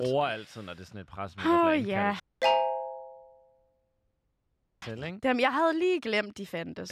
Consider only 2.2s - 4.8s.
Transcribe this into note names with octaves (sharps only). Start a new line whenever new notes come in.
C5 E5 G#5 A#5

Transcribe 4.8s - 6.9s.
til, ikke? Dem, jeg havde lige glemt, de fandtes.